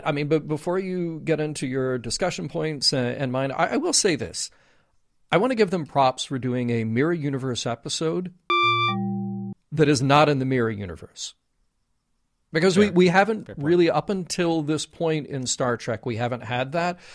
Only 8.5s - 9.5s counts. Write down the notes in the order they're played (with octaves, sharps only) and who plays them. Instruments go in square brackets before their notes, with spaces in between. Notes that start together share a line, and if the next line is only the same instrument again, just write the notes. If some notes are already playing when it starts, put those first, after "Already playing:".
Already playing: [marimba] F4 [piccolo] D6
[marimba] A#2
G3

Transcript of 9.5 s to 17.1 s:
that is not in the mirror universe. Because Fair. we, we haven't really, up until this point in Star Trek, we haven't had that.